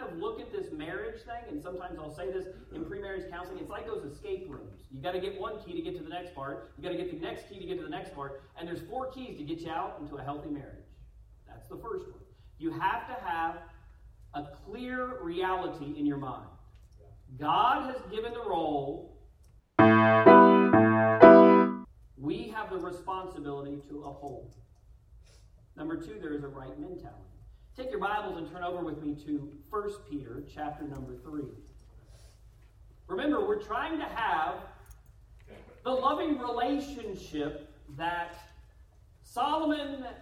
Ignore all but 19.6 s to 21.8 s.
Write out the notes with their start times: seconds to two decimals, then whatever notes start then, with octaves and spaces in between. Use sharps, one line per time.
19.79 A2
20.26 G3 B3 E4 B4
20.73 A2
21.20 G3 B3 E4 B4